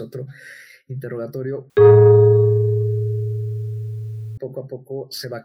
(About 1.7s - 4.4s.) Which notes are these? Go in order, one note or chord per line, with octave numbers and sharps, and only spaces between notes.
A2 G#4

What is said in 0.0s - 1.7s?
otro interrogatorio,